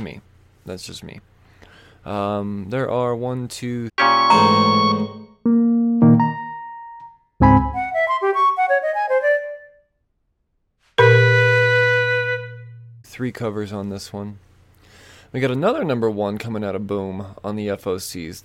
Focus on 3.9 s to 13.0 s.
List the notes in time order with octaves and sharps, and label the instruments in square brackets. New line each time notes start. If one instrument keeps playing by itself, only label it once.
[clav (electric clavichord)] A#2 C#4 G4 [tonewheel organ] C#6
[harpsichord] A1 G#2 D#4 [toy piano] A#5
[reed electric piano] A#3
A#2 D#3 A#3
A#5
C#2 G#2 C4 G#5 B5
[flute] F#5
E5
C6
G4
C#6
F#5
C#5
D#5
G#5
C5
D5
[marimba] A#2 A#4 [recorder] B4